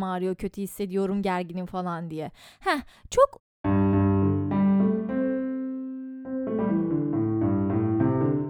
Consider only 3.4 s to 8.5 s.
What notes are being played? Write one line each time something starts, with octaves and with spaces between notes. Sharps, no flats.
G2
G2
D3
G3
A3
C4
C4
A3
G3
E3
D3
A2
G2
A2
C3
D3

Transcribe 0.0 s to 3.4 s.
ağrıyor kötü hissediyorum gerginim falan diye. Heh çok